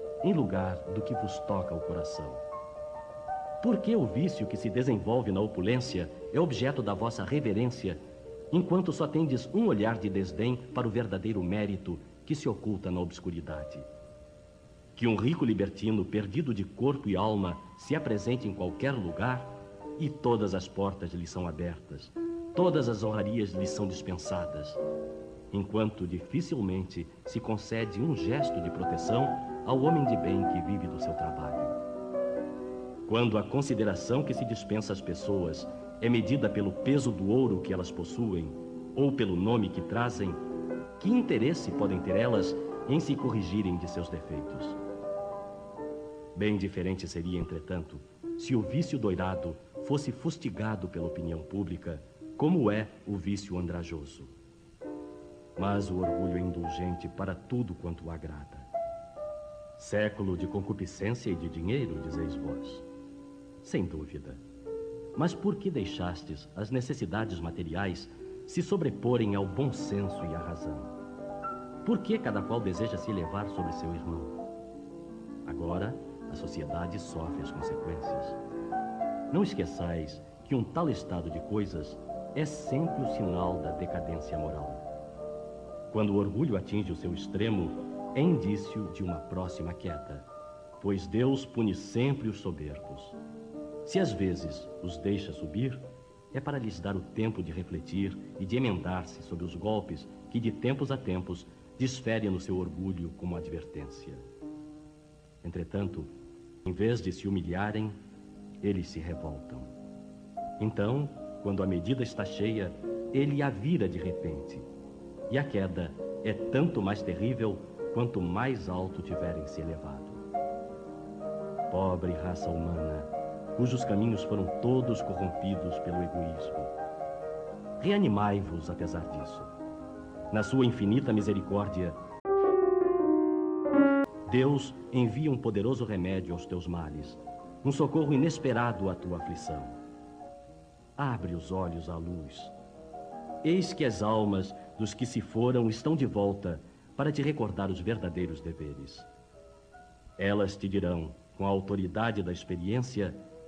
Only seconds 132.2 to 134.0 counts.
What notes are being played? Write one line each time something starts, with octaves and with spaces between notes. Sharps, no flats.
G4
F#4
F4
F4
D#4
D4
C#4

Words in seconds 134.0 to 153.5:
Deus envia um poderoso remédio aos teus males um socorro inesperado à tua aflição. Abre os olhos à luz. Eis que as almas dos que se foram estão de volta para te recordar os verdadeiros deveres. Elas te dirão, com a autoridade da experiência,